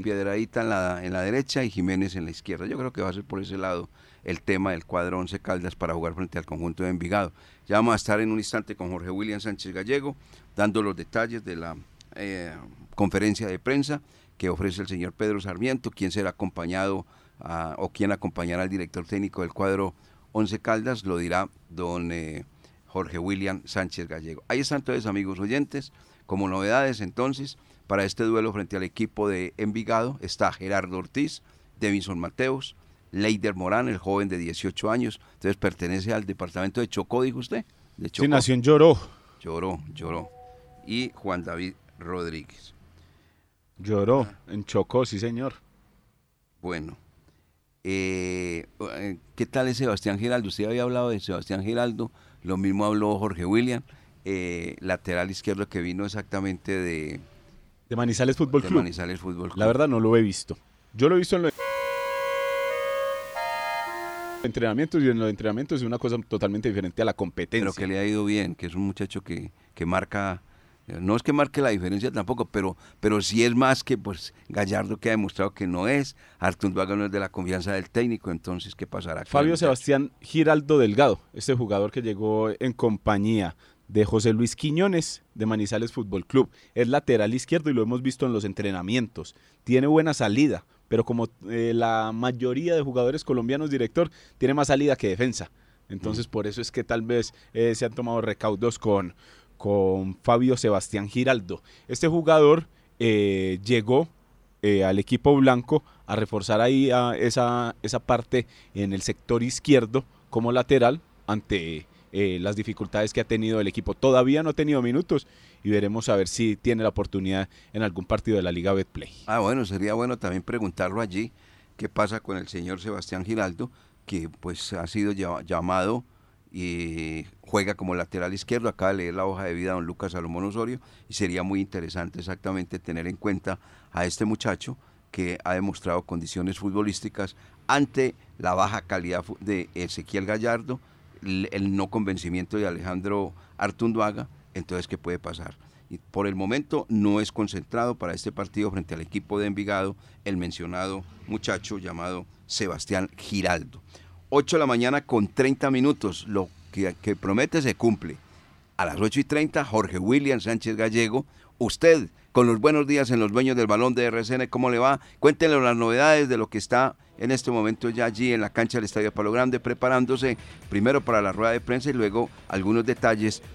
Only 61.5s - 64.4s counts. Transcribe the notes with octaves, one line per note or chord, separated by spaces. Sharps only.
B4 C#5 C6
C#5 D#5
D#5 F5 G#5 A#5
F4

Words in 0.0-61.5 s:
Piedradita en la, en la derecha y Jiménez en la izquierda. Yo creo que va a ser por ese lado el tema del cuadro 11 Caldas para jugar frente al conjunto de Envigado. Ya vamos a estar en un instante con Jorge William Sánchez Gallego, dando los detalles de la eh, conferencia de prensa que ofrece el señor Pedro Sarmiento, quien será acompañado o quien acompañará al director técnico del cuadro 11 Caldas, lo dirá don eh, Jorge William Sánchez Gallego. Ahí están todos amigos oyentes, como novedades entonces para este duelo frente al equipo de Envigado está Gerardo Ortiz, Devinson Mateos, Leider Morán, el joven de 18 años. Entonces pertenece al departamento de Chocó, dijo usted. De Chocó. Sí, nació en Lloró. Lloró, lloró. Y Juan David Rodríguez. Lloró, en Chocó, sí señor. Bueno. Eh, ¿Qué tal es Sebastián Giraldo? Usted había hablado de Sebastián Giraldo, lo mismo habló Jorge William, eh, lateral izquierdo que vino exactamente de, de Manizales Fútbol Club. Manizales Fútbol La verdad no lo he visto. Yo lo he visto en los